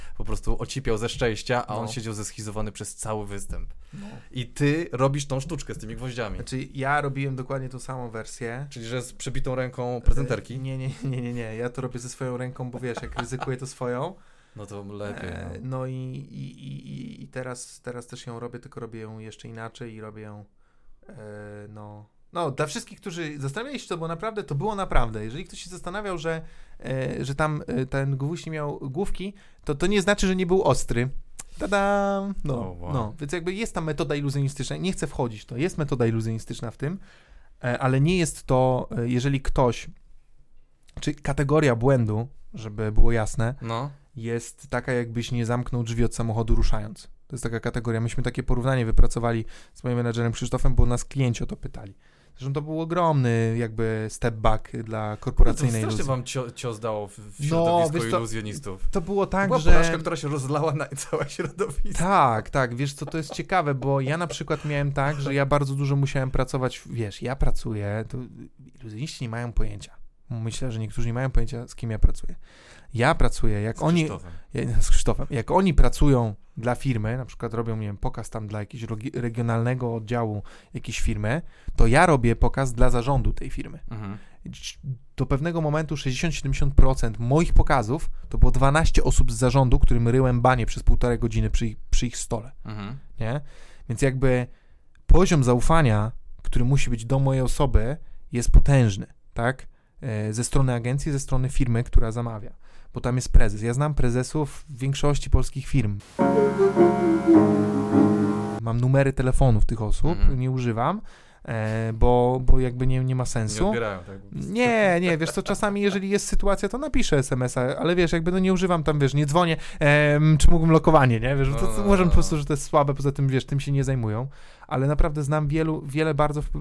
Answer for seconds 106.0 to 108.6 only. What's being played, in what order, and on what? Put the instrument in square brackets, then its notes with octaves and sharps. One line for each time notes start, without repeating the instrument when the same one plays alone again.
[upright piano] C#2 C#3 F#3
[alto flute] A4
G#4
G4
[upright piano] C#2 C#3 F#3 [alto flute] F4
[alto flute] F4
E4
E4
[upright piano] A1 G#2 D#3 G#3 [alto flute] D#4
[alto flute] D4
C#4
[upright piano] A1 G#2 D#3 G#3 [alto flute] C#4
[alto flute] D4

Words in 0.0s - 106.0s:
po prostu ocipiał ze szczęścia, a on No. siedział zeschizzowany przez cały występ. No. I ty robisz tą sztuczkę z tymi gwoździami. Znaczy, ja robiłem dokładnie tą samą wersję. Czyli, że z przebitą ręką prezenterki? E, Nie, nie, nie, nie, nie. Ja to robię ze swoją ręką, bo wiesz, jak ryzykuję to swoją. No to lepiej. E, No. No i, i, i, i teraz, teraz też ją robię, tylko robię ją jeszcze inaczej i robię ją, e, no... No, dla wszystkich, którzy zastanawiali się, to było naprawdę, to było naprawdę. Jeżeli ktoś się zastanawiał, że, e, że tam ten gwóźdź nie miał główki, to to nie znaczy, że nie był ostry. Tada! No, O, wow. no, więc jakby jest ta metoda iluzjonistyczna. Nie chcę wchodzić w to. Jest metoda iluzjonistyczna w tym, ale nie jest to, jeżeli ktoś, czy kategoria błędu, żeby było jasne, no. Jest taka, jakbyś nie zamknął drzwi od samochodu ruszając. To jest taka kategoria. Myśmy takie porównanie wypracowali z moim menedżerem Krzysztofem, bo nas klienci o to pytali. Zresztą to był ogromny jakby step back dla korporacyjnej to iluzji. wam cio, cios dało w, w No, środowisko wiesz co, iluzjonistów. To było To tak, była że... porażka, która się rozlała na całe środowisko. Tak, tak, wiesz co, to jest ciekawe, bo ja na przykład miałem tak, że ja bardzo dużo musiałem pracować, wiesz, ja pracuję, to iluzjoniści nie mają pojęcia. Myślę, że niektórzy nie mają pojęcia, z kim ja pracuję. Ja pracuję, jak Z oni, Krzysztofem. ja, z Krzysztofem, jak oni pracują dla firmy, na przykład robią, nie wiem, pokaz tam dla jakiegoś regionalnego oddziału jakiejś firmy, to ja robię pokaz dla zarządu tej firmy. Mhm. Do pewnego momentu 60-70% moich pokazów to było 12 osób z zarządu, którym ryłem banie przez półtorej godziny przy ich, przy ich stole Mhm. nie? Więc jakby poziom zaufania, który musi być do mojej osoby, jest potężny, tak? E, Ze strony agencji, ze strony firmy, która zamawia. Bo tam jest prezes. Ja znam prezesów w większości polskich firm.